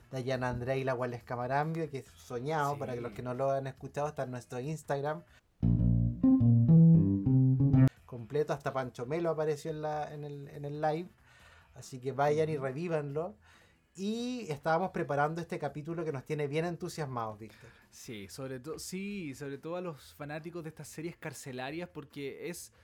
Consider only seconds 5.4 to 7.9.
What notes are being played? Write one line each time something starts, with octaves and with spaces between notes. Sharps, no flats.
A#1
A#1
C4
A#2
E3
G2
C3
C#3
C3